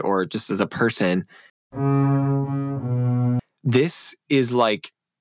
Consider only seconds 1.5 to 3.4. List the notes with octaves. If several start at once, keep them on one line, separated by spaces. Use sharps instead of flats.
C#3
C#3
B2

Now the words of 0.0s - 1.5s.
or just as a person,